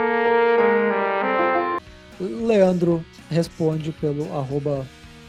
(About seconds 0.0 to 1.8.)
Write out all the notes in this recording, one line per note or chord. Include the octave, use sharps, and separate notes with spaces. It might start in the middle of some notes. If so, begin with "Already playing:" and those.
Already playing: A#3 A4
A#4
G#3 A#4
G3
C4 A4
F4
F4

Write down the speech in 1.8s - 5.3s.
Leandro responde pelo arroba